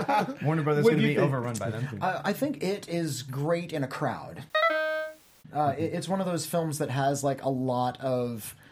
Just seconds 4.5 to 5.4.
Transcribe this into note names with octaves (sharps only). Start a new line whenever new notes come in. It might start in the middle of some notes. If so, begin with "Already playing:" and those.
D#5
E5
D#4